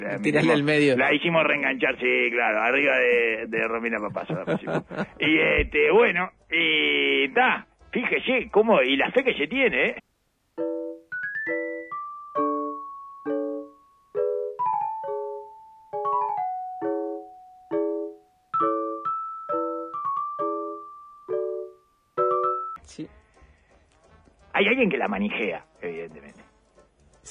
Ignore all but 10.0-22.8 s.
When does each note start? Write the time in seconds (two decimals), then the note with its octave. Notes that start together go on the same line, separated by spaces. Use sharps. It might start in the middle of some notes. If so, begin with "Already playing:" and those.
10.58 E4 B4 D5
11.12 F#6
11.23 G#6
11.35 A6
11.46 E4 B4 D5 B6
11.92 D6
12.35 D4 A4 D5 C#6
13.25 D4 A4 C#5
14.15 G#4 B4 D5
14.59 B5
14.66 A5
14.73 G#5
14.81 A5
15.04 G#4 C#5
15.93 G#4 D5 G#5
16.05 C#6
16.13 B5
16.21 A5
16.29 G#5
16.37 F#5
16.82 E4 G#4 C#5
17.71 E4 G#4 D5
18.54 E6
18.60 E4 A4 C#5 D6
19.05 E6
19.49 E4 B4 D5 E6
19.94 D6
20.05 C#6
20.17 D6
20.39 E4 G#4 D5 D6
21.28 F#4 A4 D5
22.17 F#4 B4 D5 E6
22.31 D6
22.43 E6